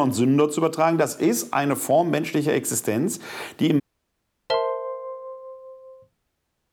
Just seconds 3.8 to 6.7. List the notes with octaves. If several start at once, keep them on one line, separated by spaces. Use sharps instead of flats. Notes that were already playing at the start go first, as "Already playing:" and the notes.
A#4 C5 E5 A5 C6